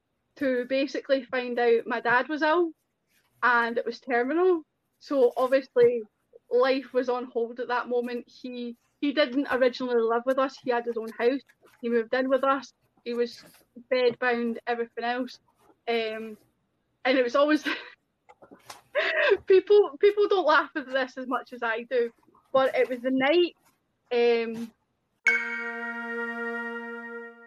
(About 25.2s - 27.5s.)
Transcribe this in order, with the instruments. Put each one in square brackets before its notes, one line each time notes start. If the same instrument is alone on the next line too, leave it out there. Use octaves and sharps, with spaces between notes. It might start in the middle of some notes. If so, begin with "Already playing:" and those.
[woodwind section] A#3 A#4 [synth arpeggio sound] G6 C#7